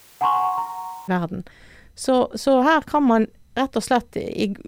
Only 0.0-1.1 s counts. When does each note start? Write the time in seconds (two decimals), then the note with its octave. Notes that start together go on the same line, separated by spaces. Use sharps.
0.21 F#5 G#5 A#5 C6 C#6
0.58 A#5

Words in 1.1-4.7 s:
verden. Så, så, her kan man rett og slett i,